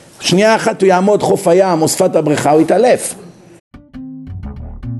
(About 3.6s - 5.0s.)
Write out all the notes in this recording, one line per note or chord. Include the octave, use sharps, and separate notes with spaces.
D4
D#3 C4
A1 F#2
C#2 C#4
D1
A#2 C4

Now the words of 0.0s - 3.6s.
שנייה אחת הוא יעמוד חוף הים או שפת הבריכה, הוא יתעלף.